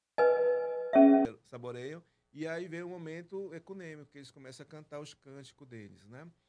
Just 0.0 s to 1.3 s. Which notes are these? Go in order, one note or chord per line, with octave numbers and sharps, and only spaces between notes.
B4 D#5 G#5
C#4 G#4 C#5 E5